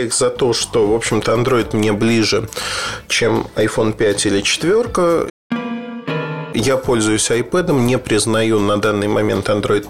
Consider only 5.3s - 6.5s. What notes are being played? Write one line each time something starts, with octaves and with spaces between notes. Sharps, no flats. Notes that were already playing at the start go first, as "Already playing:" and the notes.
A#3 B4
D3 D#3 C#4 D4 A#4 B4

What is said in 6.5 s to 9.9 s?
Я пользуюсь iPad, не признаю на данный момент Android